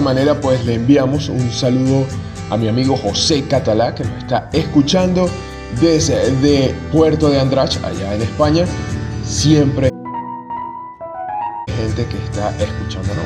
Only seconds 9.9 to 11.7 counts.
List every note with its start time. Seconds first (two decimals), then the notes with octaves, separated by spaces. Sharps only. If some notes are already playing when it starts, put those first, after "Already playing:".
Already playing: B2 F#3 B3 E4 B4
10.05 B5
10.14 A#5
10.50 A#5
10.57 B5
11.01 E5
11.14 F#5
11.29 G#5
11.41 A#5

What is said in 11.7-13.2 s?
gente que está escuchándonos